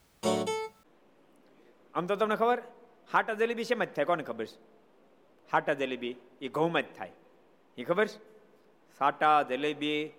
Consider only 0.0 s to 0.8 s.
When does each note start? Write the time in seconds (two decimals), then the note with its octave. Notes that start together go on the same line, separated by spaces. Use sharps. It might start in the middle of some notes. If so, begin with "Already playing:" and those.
0.23 A2 F#3 A3 D4 A#4
0.47 A4